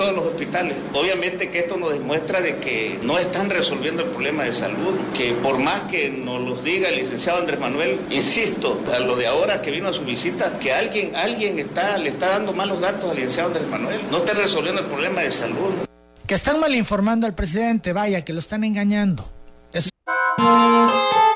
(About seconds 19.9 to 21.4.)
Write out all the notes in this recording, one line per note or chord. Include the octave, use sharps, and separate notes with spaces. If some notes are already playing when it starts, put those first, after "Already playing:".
E4 C5 F#5
A#3 F4 A4
A#3
G#4 C5
A4